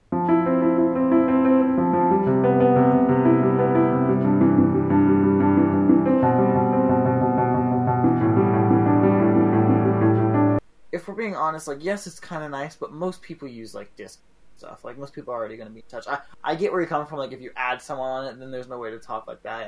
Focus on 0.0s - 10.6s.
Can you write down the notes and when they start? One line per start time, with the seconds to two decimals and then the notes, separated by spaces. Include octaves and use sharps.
0.12 F3
0.29 E4
0.46 C4
0.62 E4
0.78 E4
0.95 C4
1.12 E4
1.28 C4
1.45 C4
1.61 C4
1.78 F3
1.93 F3
2.11 G3
2.26 C3
2.44 B3
2.60 B3
2.76 C3
2.93 C3
3.09 C3
3.25 E4
3.42 G3
3.58 B3
3.75 E4
3.92 C3
4.09 G3
4.24 G2
4.41 E3
4.58 E3
4.74 G3
4.90 G2
5.08 G3
5.23 G3
5.40 G2
5.57 E3
5.73 G2
5.89 E3
6.06 C4
6.23 B2
6.38 G3
6.55 B2
6.73 C4
6.89 B2
7.05 B2
7.21 B2
7.38 B2
7.54 B2
7.71 B2
7.87 B2
8.04 E3
8.21 A2
8.36 G3
8.54 A2
8.70 E3
8.86 D4
9.03 G3
9.20 A2
9.36 E3
9.53 A2
9.69 E3
9.85 G3
10.01 A2
10.18 A2
10.34 D4